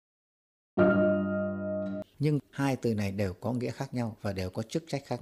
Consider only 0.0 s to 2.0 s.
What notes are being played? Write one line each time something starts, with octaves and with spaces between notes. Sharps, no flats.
G2 F4 D#5 F6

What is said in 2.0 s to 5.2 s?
Nhưng hai từ này đều có nghĩa khác nhau và đều có chức trách khác